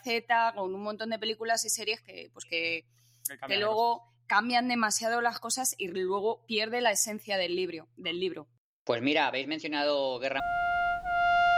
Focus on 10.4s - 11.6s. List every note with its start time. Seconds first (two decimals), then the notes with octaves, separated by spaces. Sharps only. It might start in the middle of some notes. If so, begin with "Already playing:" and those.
Already playing: F5
11.05 F5